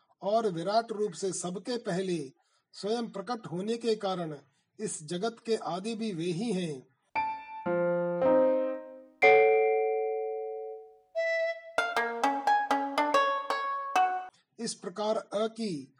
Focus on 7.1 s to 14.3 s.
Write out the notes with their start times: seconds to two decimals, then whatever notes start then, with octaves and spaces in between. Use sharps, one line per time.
7.15 A5 D7
7.66 F3
8.21 C4 D#4
9.22 A4 C#5 F#5 C7 D7
11.16 E5
11.78 F5
11.96 A#3
12.24 C#4
12.47 G#5
12.71 C#4
12.98 D4
13.14 C#5
13.50 C#5
13.96 F#4